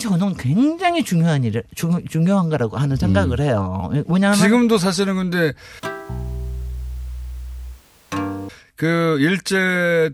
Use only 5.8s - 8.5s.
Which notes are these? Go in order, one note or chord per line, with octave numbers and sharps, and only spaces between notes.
E4 G4
B1
G2 A#3